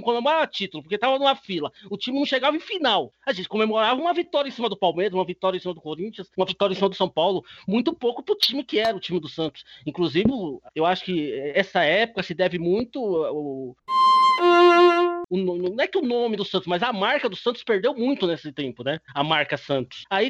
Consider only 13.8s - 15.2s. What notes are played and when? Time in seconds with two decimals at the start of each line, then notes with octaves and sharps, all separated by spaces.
13.92 C6
14.41 F4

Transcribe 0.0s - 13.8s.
comemorava título, porque tava numa fila. O time não chegava em final. A gente comemorava uma vitória em cima do Palmeiras, uma vitória em cima do Corinthians, uma vitória em cima do São Paulo. Muito pouco pro time que era o time do Santos. Inclusive, eu acho que essa época se deve muito. O,